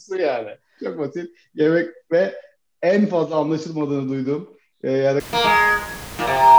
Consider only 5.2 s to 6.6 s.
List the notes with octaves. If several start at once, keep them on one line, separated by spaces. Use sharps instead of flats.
A#3
G#3
A#2
C3